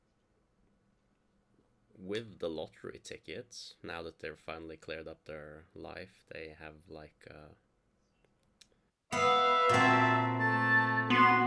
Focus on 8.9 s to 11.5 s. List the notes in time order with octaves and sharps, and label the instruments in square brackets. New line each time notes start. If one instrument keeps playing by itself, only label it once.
[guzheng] B3 [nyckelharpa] B4 F5 [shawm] E5
[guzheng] A#2 C4 [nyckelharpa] F#4 A5
[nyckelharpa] A3 [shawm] A5
[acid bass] B3 [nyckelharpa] F#4 [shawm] C6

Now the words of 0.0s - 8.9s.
with the lottery tickets. Now that they're finally cleared up their life, they have like uh,